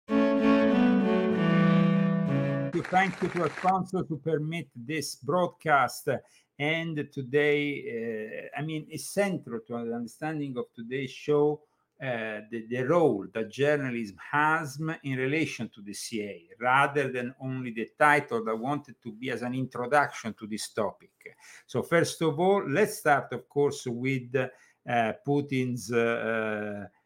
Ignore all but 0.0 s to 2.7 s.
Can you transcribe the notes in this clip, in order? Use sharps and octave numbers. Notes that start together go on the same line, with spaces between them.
A3 C#4
A3 C#4
G3 B3
F#3 A3
E3 G3
C#3 E3